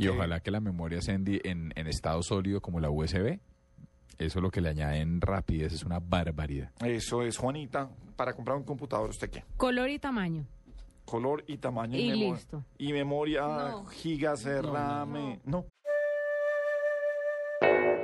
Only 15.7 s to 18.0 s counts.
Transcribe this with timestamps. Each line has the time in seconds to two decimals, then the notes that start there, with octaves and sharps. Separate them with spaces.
15.86 D5
17.62 G#1 E2 F#4